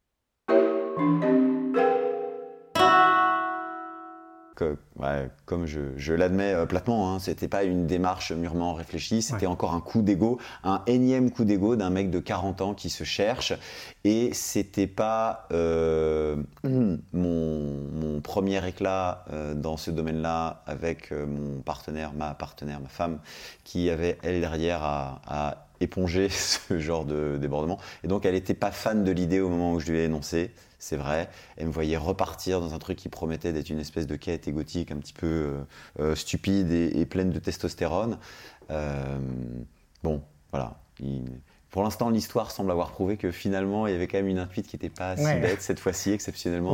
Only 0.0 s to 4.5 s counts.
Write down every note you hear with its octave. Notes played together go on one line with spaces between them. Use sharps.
A#3 E4 G4 A#4 C#5 E5
E3 D4
C4 G4 D#5
G#4 A#4 B4 F5 G5
E4 F#4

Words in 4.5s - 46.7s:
ouais, comme je, je l'admets euh, platement, hein, c'était pas une démarche mûrement réfléchie. C'était Ouais. encore un coup d'ego, un énième coup d'ego d'un mec de 40 ans qui se cherche. Et c'était pas euh, mon, mon premier éclat euh, dans ce domaine-là avec mon partenaire, ma partenaire, ma femme, qui avait elle derrière à, à éponger ce genre de débordement. Et donc elle n'était pas fan de l'idée au moment où je lui ai énoncé. C'est vrai, elle me voyait repartir dans un truc qui promettait d'être une espèce de quête égotique un petit peu euh, euh, stupide et, et pleine de testostérone. Euh, bon, voilà. Il- pour l'instant, l'histoire semble avoir prouvé que finalement, il y avait quand même une intuite qui n'était pas si bête cette fois-ci, exceptionnellement.